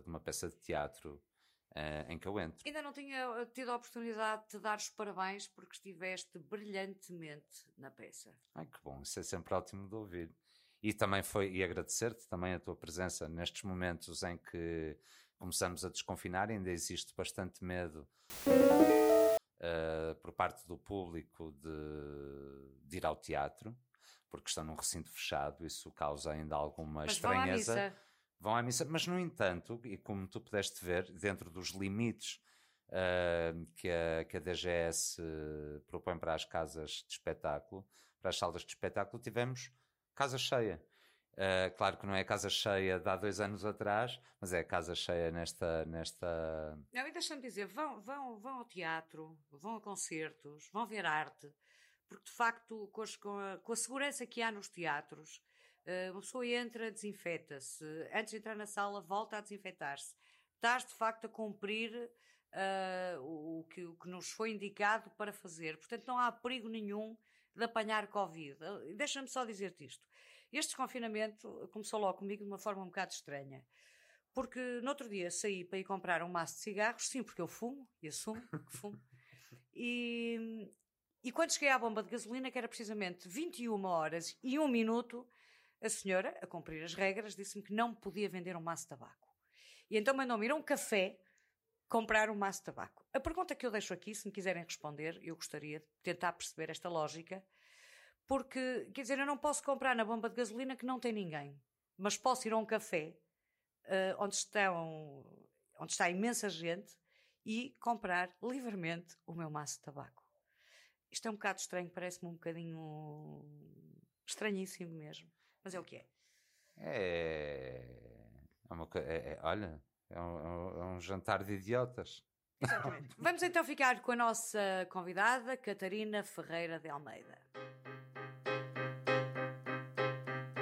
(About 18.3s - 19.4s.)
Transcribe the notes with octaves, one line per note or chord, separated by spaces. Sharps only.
C#4
C4 B4
C#4
D4 F#5
D#4
A4
E5